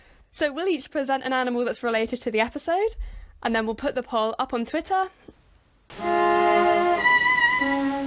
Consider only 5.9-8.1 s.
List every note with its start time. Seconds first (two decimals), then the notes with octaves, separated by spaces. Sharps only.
6.00 G#3 F4
7.01 B5
7.61 C#4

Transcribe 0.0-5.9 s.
So we'll each present an animal that's related to the episode, and then we'll put the poll up on Twitter.